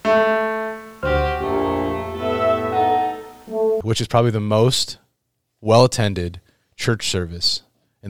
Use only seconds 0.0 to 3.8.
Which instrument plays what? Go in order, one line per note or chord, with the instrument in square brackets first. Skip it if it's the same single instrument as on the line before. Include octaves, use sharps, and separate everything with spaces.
[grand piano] A3
[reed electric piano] D2 C5 F6 [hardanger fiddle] F#4 G4
[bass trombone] A#1 [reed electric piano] F2 G4 [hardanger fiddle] A3
[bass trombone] A2 [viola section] B3 E5 [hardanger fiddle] A4 B4
[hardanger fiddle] D#4 [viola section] A4 [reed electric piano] F#5
[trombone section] A3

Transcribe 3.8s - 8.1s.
which is probably the most well attended church service in